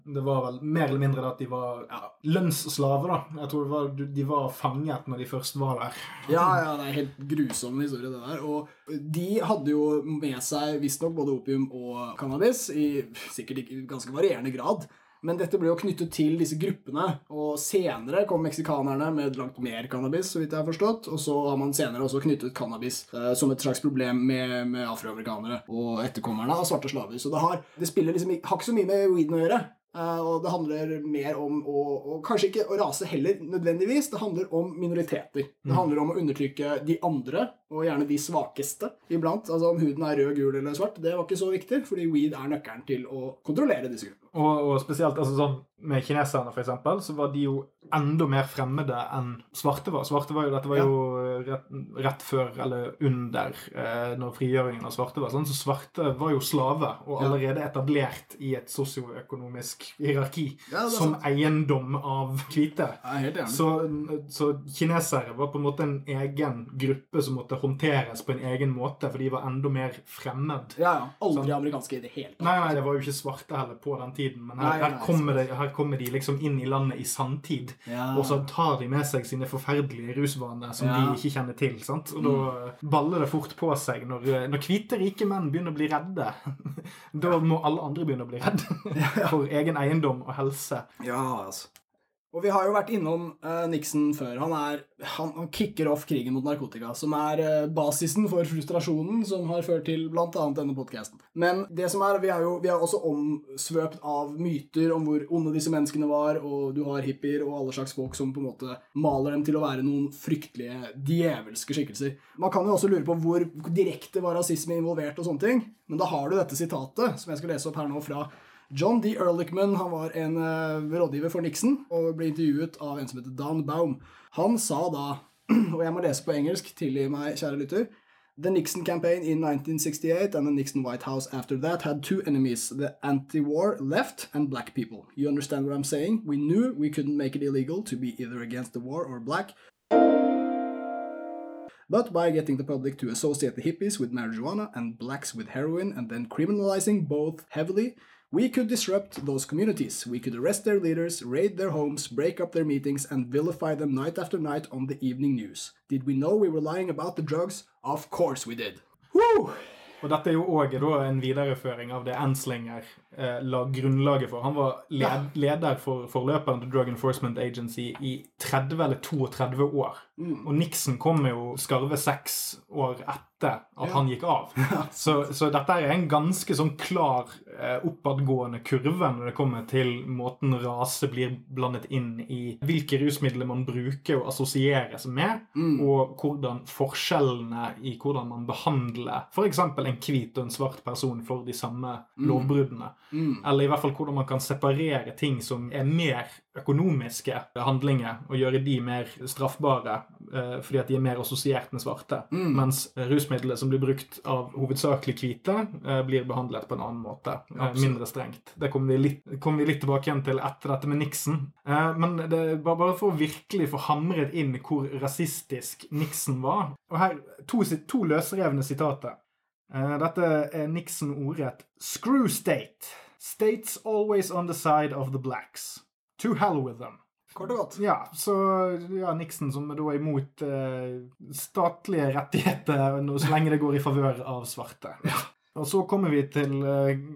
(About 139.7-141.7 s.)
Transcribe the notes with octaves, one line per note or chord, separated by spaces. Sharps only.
C4 D4 E4 A#4 D#5 F5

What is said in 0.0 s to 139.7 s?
Det var vel mer eller mindre at de var ja, lønnsslaver, da. Jeg tror det var, de var fanget når de først var der. Ja, ja, det er helt grusom historie, det der. Og de hadde jo med seg visstnok både opium og cannabis, i sikkert ikke ganske varierende grad. Men dette ble jo knyttet til disse gruppene, og senere kom meksikanerne med langt mer cannabis, så vidt jeg har forstått, og så har man senere også knyttet cannabis eh, som et slags problem med, med afroamerikanere og etterkommerne av svarte slaver. Så det, har, det spiller liksom, har ikke så mye med weeden å gjøre. Eh, og det handler mer om å og Kanskje ikke å rase heller, nødvendigvis. Det handler om minoriteter. Det handler om å undertrykke de andre, og gjerne de svakeste iblant. Altså Om huden er rød, gul eller svart, det var ikke så viktig, fordi weed er nøkkelen til å kontrollere disse gruppene. Og, og spesielt altså sånn med kineserne, for eksempel, så var de jo enda mer fremmede enn svarte var. Svarte var jo, Dette var Ja. jo rett, rett før eller under eh, når frigjøringen av svarte var. Sånn, så svarte var jo slave, og allerede etablert i et sosioøkonomisk hierarki Ja, som sant. eiendom av hvite. Enig. Så, så kinesere var på en måte en egen gruppe som måtte håndteres på en egen måte, for de var enda mer fremmed. ja, ja. Aldri amerikanske i det hele tatt. Nei, nei, det var jo ikke svarte heller på den tiden, men her, her, kommer de, her kommer de liksom inn i landet i sanntid. Ja. Og så tar de med seg sine forferdelige rusvaner som Ja. de ikke kjenner til. sant? Og da baller det fort på seg når, når hvite, rike menn begynner å bli redde. da må alle andre begynne å bli redde for egen eiendom og helse. Ja, altså. Og vi har jo vært innom uh, Nixon før. Han, er, han, han kicker off krigen mot narkotika, som er uh, basisen for frustrasjonen som har ført til bl.a. denne podkasten. Men det som er, vi er jo vi er også omsvøpt av myter om hvor onde disse menneskene var, og du har hippier og alle slags folk som på en måte maler dem til å være noen fryktelige, djevelske skikkelser. Man kan jo også lure på hvor direkte var rasisme involvert, og sånne ting, men da har du dette sitatet, som jeg skal lese opp her nå fra John D. Ehrlichman han var en eh, rådgiver for Nixon og ble intervjuet av en som heter Don Baum. Han sa da, og jeg må lese på engelsk, tilgi meg, kjære lytter The Nixon campaign in 1968 and the Nixon White House after that had two enemies, the anti-war left and black people. You understand what I'm saying? We knew we couldn't make it illegal to be either against the war or black,